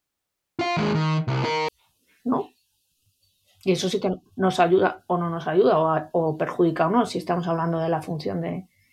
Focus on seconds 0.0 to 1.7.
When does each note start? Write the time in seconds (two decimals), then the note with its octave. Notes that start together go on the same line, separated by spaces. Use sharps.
0.59 F4 F5
0.77 D#2 G#3
0.95 D#3
1.28 C2
1.44 D#4 A#4